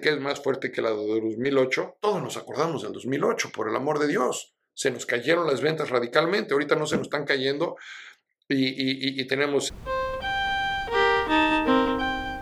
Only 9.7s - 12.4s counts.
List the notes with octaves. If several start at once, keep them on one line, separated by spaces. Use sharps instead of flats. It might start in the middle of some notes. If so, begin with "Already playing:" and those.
C5
G5
G4 A#4
D#4 A5
C4 A#4
G5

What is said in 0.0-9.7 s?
que es más fuerte que la de 2008, todos nos acordamos del 2008, por el amor de Dios se nos cayeron las ventas radicalmente, ahorita no se nos están cayendo y, tenemos